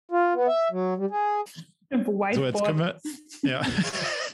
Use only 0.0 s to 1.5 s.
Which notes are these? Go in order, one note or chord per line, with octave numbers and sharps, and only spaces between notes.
F4
B3
E5
F#3
G3
G#4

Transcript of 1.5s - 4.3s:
Whiteboard. So, jetzt können wir. Ja.